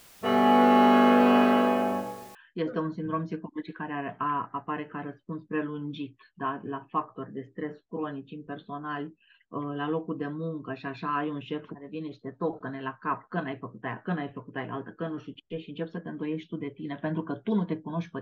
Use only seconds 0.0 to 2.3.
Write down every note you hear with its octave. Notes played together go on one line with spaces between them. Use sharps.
G2 B2 A3 B3 C#5 G#5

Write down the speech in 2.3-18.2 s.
Este un sindrom psihologic care are, a, apare ca răspuns prelungit da, la factori de stres cronici, impersonali, uh, la locul de muncă și așa ai un șef care vine și te tocăne la cap că n-ai făcut aia, că n-ai făcut aia altă, că nu știu ce și începi să te îndoiești tu de tine pentru că tu nu te cunoști pe